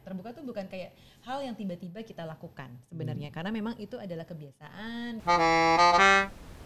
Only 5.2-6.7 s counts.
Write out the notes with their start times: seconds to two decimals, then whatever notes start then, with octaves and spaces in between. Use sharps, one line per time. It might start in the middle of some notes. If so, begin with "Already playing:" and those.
5.28 F3
5.38 E3
5.77 F3
5.92 F3
5.98 G3